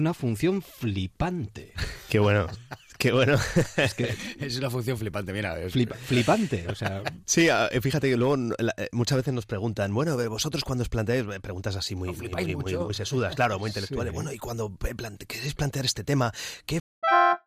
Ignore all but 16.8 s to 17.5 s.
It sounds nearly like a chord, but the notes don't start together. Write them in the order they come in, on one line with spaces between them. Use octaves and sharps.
E5 G5 F4